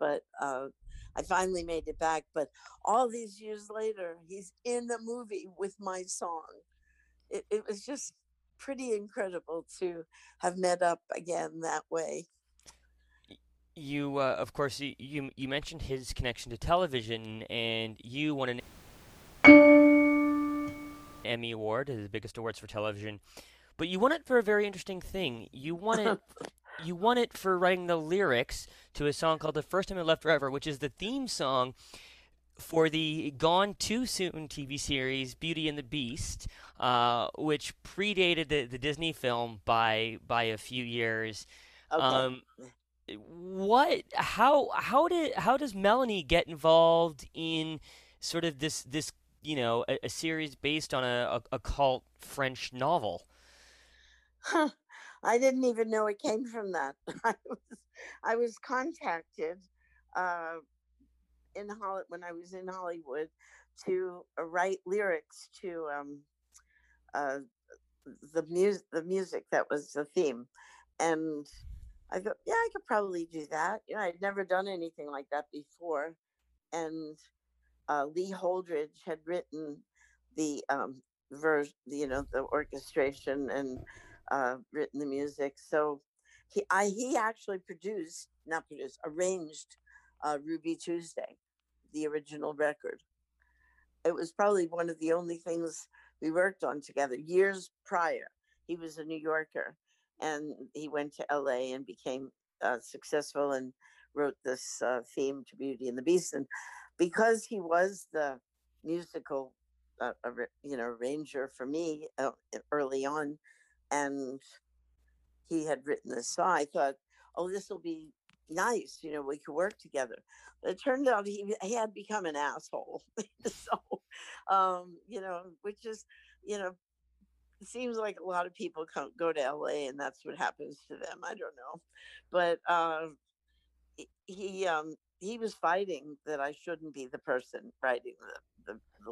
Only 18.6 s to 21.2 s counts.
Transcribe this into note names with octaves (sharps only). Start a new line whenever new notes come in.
D4 D5 C#7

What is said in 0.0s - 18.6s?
But uh, I finally made it back. But all these years later, he's in the movie with my song. It, it was just pretty incredible to have met up again that way. You, uh, of course, you you mentioned his connection to television, and you won an